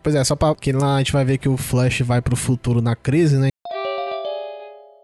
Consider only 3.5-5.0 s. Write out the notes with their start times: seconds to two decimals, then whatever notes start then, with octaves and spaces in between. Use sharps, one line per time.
3.65 F5
3.71 G4 E5
3.85 C#5
3.98 F5
4.11 E5
4.25 G#4 D5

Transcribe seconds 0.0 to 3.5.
Pois é, só pra que lá a gente vai ver que o Flash vai pro futuro na crise, né?